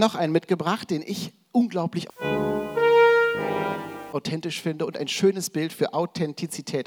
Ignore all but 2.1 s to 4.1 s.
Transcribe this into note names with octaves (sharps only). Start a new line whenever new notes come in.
D2 D3 F3 G#3 B4
A#4
G#1 G2 E3 G3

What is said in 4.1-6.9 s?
authentisch finde und ein schönes Bild für Authentizität